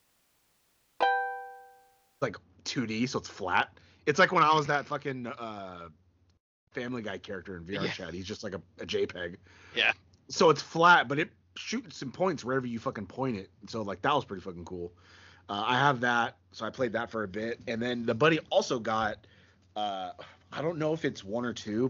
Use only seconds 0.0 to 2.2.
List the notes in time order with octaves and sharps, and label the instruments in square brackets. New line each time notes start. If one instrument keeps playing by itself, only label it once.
[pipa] B4 G5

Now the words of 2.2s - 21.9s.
like 2D, so it's flat. It's like when I was that fucking uh Family Guy character in VR Yeah. chat. He's just like a, a JPEG. Yeah. So it's flat, but it shoots some points wherever you fucking point it. So like that was pretty fucking cool. Uh, I have that, so I played that for a bit, and then the buddy also got. Uh, I don't know if it's one or two,